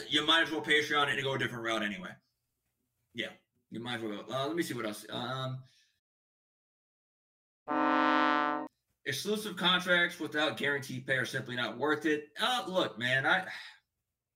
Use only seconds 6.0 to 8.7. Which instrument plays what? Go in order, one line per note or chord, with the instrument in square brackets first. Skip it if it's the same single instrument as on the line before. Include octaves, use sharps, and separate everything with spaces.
[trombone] D3 [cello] C4 D#4